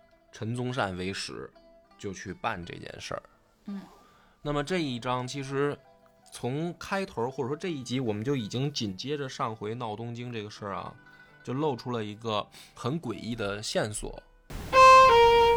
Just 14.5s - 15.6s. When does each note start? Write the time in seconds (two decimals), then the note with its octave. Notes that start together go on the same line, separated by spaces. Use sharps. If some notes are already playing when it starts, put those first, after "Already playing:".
14.75 C5
15.11 A#4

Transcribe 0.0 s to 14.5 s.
陈宗善为使，就去办这件事儿。嗯，那么这一章其实从开头或者说这一集，我们就已经紧接着上回闹东京这个事儿啊，就露出了一个很诡异的线索，